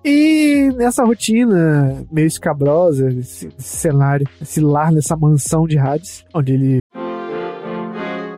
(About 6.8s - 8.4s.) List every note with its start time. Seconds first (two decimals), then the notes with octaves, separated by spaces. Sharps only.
6.95 F3 A3 C4 F4 G4
7.29 D3 F3 A#3
7.62 D3 F3 A3
7.95 F3 G#3 C#4 F#4 G#4